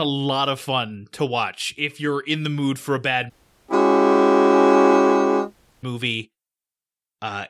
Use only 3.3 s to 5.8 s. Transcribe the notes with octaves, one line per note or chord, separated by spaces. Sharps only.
G#3 C#4 E4 F#4 G4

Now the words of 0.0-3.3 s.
lot of fun to watch if you're in the mood for a bad